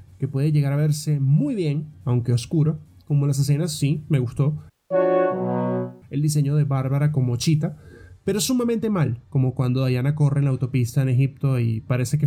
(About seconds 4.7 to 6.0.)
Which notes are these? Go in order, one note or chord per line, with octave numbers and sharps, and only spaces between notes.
F3 D4 F#4 C#5
B2 F#3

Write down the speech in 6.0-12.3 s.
el diseño de Bárbara como Chita, pero sumamente mal, como cuando Diana corre en la autopista en Egipto y parece que